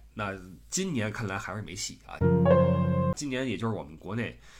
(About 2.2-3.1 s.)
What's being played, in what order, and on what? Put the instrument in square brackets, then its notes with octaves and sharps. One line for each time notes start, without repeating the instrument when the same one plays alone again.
[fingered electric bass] F#2 C#3 F3 [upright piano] A#4
[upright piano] C#5
C5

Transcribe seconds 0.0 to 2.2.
那今年看来还是没戏啊！